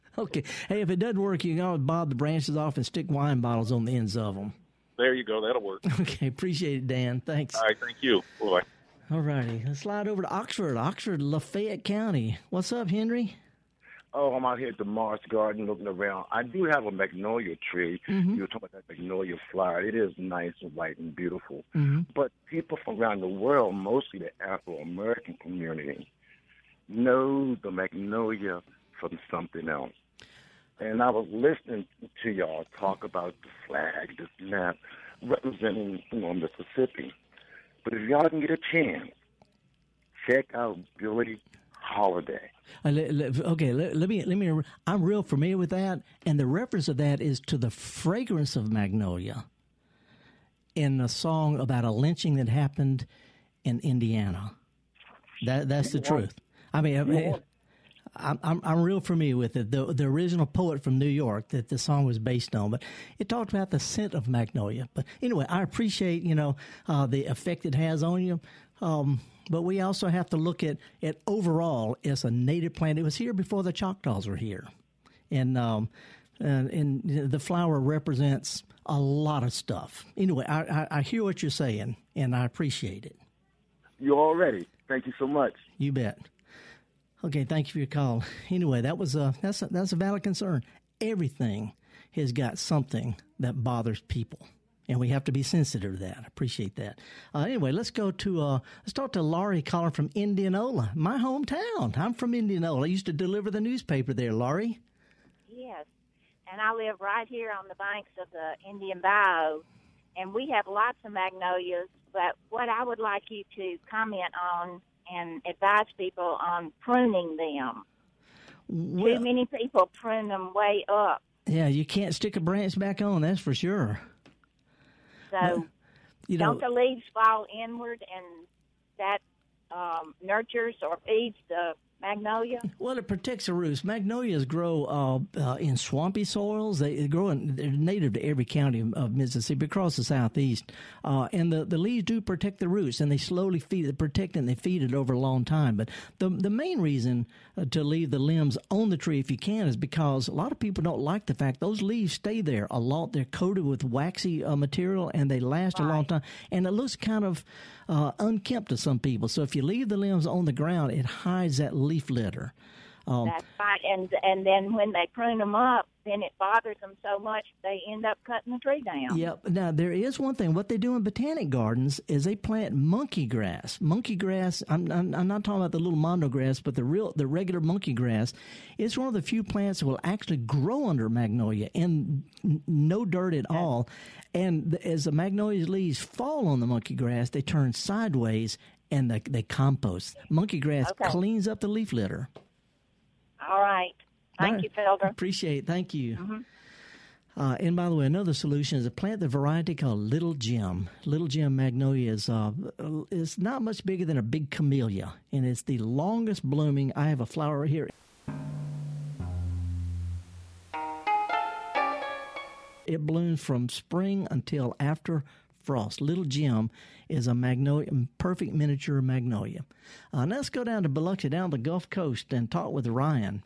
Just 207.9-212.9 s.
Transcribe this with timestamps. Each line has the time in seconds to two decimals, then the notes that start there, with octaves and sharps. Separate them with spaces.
208.28 D3 G#3 B3 C4
209.19 F2
210.74 D#3
211.07 G#4
211.29 A4 F5
211.75 C#4 G4 D5
212.02 C#5
212.36 C#6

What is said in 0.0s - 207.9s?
Okay. Hey, if it doesn't work, you can always bob the branches off and stick wine bottles on the ends of them. There you go. That'll work. Okay. Appreciate it, Dan. Thanks. All right. Thank you. Bye. All righty. Let's slide over to Oxford, Oxford, Lafayette County. What's up, Henry? Oh, I'm out here at the Mars Garden looking around. I do have a magnolia tree. Mhm. You were talking about that magnolia flower. It is nice and white and beautiful. Mhm. But people from around the world, mostly the Afro American community, know the magnolia from something else. And I was listening to y'all talk about the flag, this map representing you know, Mississippi. But if y'all can get a chance, check out Billie Holiday. Uh, le- le- okay, let, let me let me. I'm real familiar with that, and the reference of that is to the fragrance of magnolia in a song about a lynching that happened in Indiana. That that's the truth. I mean, I'm, I'm I'm real familiar with it. The the original poet from New York that the song was based on, but it talked about the scent of magnolia. But anyway, I appreciate you know uh, the effect it has on you. Um, but we also have to look at it overall as a native plant. It was here before the Choctaws were here, and um, and, and the flower represents a lot of stuff. Anyway, I, I, I hear what you're saying, and I appreciate it. You all ready? Thank you so much. You bet. Okay, thank you for your call. Anyway, that was a that's a, that's a valid concern. Everything has got something that bothers people, and we have to be sensitive to that. I appreciate that. Uh, anyway, let's go to uh, let's talk to Laurie calling from Indianola, my hometown. I'm from Indianola. I used to deliver the newspaper there, Laurie. Yes, and I live right here on the banks of the Indian Bayou, and we have lots of magnolias. But what I would like you to comment on and advise people on pruning them. Well- Too many people prune them way up. Yeah, you can't stick a branch back on. That's for sure. So you know, don't the leaves fall inward and that um, nurtures or feeds the magnolia? Well, it protects the roots. Magnolias grow uh, uh, in swampy soils. They, grow in, they're native to every county of, Mississippi across the southeast. Uh, and the, the leaves do protect the roots, and they slowly feed it, protect it, and they feed it over a long time. But the the main reason uh, to leave the limbs on the tree if you can is because a lot of people don't like the fact those leaves stay there a lot. They're coated with waxy uh, material, and they last right. a long time. And it looks kind of uh, unkempt to some people. So if you leave the limbs on the ground, it hides that leaf litter. Um, That's right, and and then when they prune them up, then it bothers them so much they end up cutting the tree down. Yep. Now there is one thing. What they do in botanic gardens is they plant monkey grass. Monkey grass. I'm, I'm, I'm not talking about the little mondo grass, but the real the regular monkey grass. It's one of the few plants that will actually grow under magnolia in no dirt at all. And as the magnolia leaves fall on the monkey grass, they turn sideways and they, they compost. Monkey grass okay. cleans up the leaf litter. All right. Thank you, Felder. Appreciate it. Thank you. Mm-hmm. Uh, and by the way, another solution is a plant the variety called Little Jim. Little Jim magnolia is uh, is not much bigger than a big camellia, and it's the longest blooming. I have a flower here.